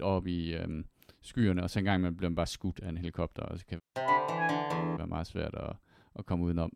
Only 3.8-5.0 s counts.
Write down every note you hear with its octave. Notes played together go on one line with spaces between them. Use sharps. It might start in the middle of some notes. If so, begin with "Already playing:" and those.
C3
D3 B5
E3
G#5
D3
E2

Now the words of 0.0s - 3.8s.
op i øhm, skyerne, og så engang man bliver man bare skudt af en helikopter, og det kan